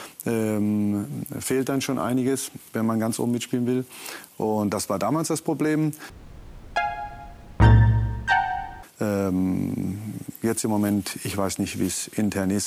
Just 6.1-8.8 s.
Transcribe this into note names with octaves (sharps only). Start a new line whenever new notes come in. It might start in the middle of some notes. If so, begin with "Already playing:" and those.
F5 G#5
B1 A2 A#5 G6 A6
F#5 G5 A5 A#5 G6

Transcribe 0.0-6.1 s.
ähm, fehlt dann schon einiges, wenn man ganz oben mitspielen will. Und das war damals das Problem.